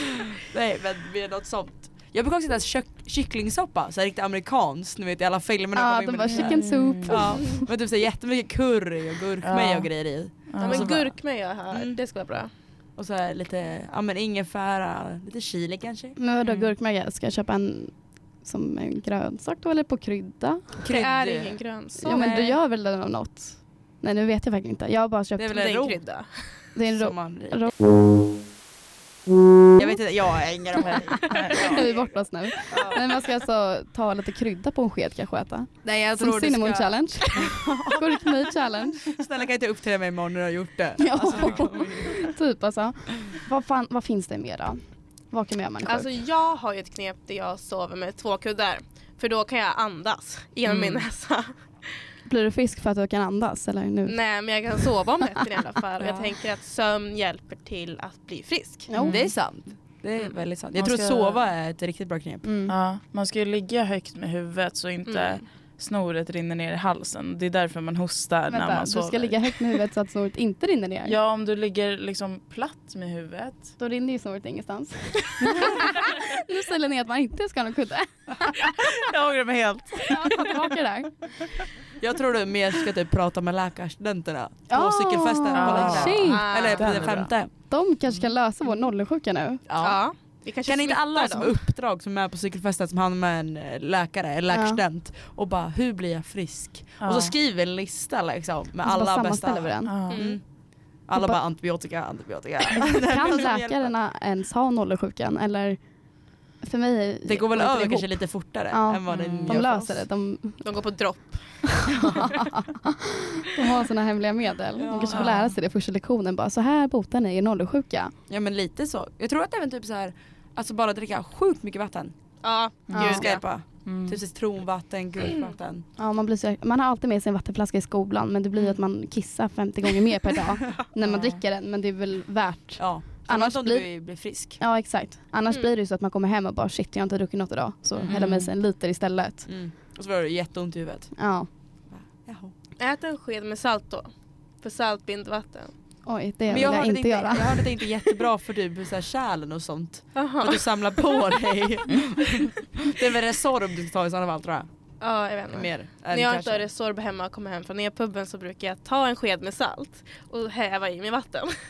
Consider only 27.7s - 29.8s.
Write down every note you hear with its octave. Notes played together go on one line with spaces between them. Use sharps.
G#2
F#3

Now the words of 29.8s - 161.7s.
jag vet inte, jag har ingen aning. Är vi bort oss nu? Men man ska alltså ta lite krydda på en sked kanske äta. Nej jag Som tror du cinnamon ska, challenge. Gurkmeja challenge. snälla kan inte uppträda mig imorgon när du har gjort det. Ja. Alltså, det Typ alltså. Vad, fan, vad finns det mer då? Vad kan man göra man är sjuk? Alltså jag har ju ett knep där jag sover med två kuddar. För då kan jag andas genom min Mm. näsa. Blir du frisk för att du kan andas eller nu? Nej men jag kan sova om nätterna i alla fall. Och Ja. jag tänker att sömn hjälper till att bli frisk. Jo. Det är sant. Det är Mm. väldigt sant. Jag Man tror att sova är ett riktigt bra knep. Mm. Ja, man ska ju ligga högt med huvudet så inte Mm. Snoret rinner ner i halsen. Det är därför man hostar när Vänta, man du sover. ska ligga högt med huvudet så att snoret inte rinner ner? Ja, om du ligger liksom platt med huvudet. Då rinner ju snoret ingenstans. nu säger Linnea att man inte ska ha någon kudde. Jag ångrar mig helt. Tillbaka det där. Jag tror du mer ska typ prata med läkarstudenterna på Ja. cykelfesten på. Ah. Eller på Den femte. De kanske kan lösa vår nollsjuka nu. Ja. Kan inte alla smittar som uppdrag som är på cykelfestet som hamnar med en eh, läkare, en läkarstudent och bara hur blir jag frisk? Ja. Och så skriver en lista liksom med alla bästa. vi den. Ja. Mm. Alla bara- antibiotika, antibiotika. Kan läkarna ens ha nollersjukan eller? För mig Det går väl över ihop. kanske lite fortare Ja. än vad det Mm. De löser det. De, De går på dropp. de har sina hemliga medel. De kanske får Ja. lära sig det första lektionen. Bara så här botar ni er nollersjuka. Ja men lite så. Jag tror att även typ så här, alltså bara dricka sjukt mycket vatten. Ja, Ja. gud Ska ja. Mm. Typ citronvatten, gurkvatten. Ja, man, blir så, man har alltid med sig en vattenflaska i skolan men det blir att man kissar 50 gånger mer per dag när man Ja. dricker den. Men det är väl värt. Ja. Annars om blir- du blir frisk. Ja exakt. Annars Mm. blir det ju så att man kommer hem och bara shit jag har inte druckit något idag. Så Mm. häller man i sig en liter istället. Mm. Och så var det jätteont i huvudet. Ja. Jaha. Ät en sked med salt då. För salt binder vatten. Oj, det Men vill jag jag, hörde, inte inte, göra. jag hörde att det inte är jättebra för typ så här kärlen och sånt. Jaha. att du samlar på dig. det är väl Resorb du ska ta i sådana fall tror jag. Ja, jag vet inte. Mer. När jag inte har Resorb hemma och kommer hem från e-puben så brukar jag ta en sked med salt och häva i med vatten.